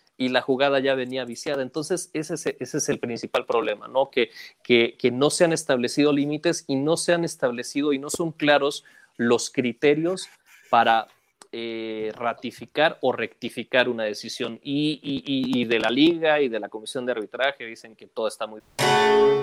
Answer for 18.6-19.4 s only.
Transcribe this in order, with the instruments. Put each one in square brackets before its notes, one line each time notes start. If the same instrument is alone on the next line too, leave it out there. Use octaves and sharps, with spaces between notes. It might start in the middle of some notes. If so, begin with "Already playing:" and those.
[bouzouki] C#3 A3 F#4